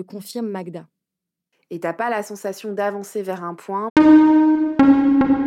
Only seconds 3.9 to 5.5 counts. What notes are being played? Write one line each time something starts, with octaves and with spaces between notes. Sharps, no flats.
D#4
C#4
C#4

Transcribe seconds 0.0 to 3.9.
confirme Magda. Et t'as pas la sensation d'avancer vers un point,